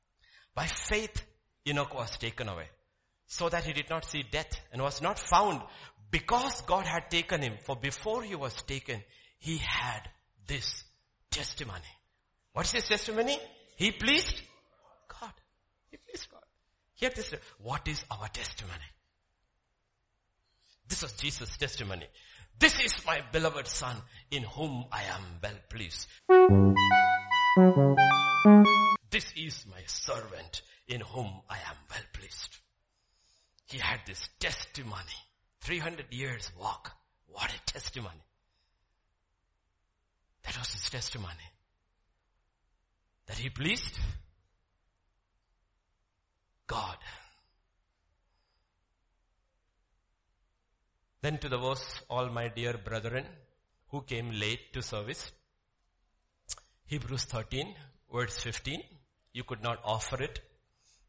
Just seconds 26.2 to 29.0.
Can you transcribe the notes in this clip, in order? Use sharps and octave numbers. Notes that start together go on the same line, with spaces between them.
F#4
G2
B5
F#5
B5
F#3
C#3
G5
D6
G#3
C#6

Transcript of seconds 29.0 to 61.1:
This is my servant in whom I am well pleased. He had this testimony. 300 years walk. What a testimony. That was his testimony. That he pleased God. Then to the verse, all my dear brethren who came late to service. Hebrews 13 verse 15. You could not offer it